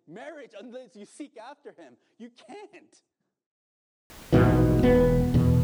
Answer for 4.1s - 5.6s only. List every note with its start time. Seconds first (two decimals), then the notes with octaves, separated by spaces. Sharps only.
4.33 A#1 G#2 B2 E3
4.83 E1 B3
5.34 E2 B2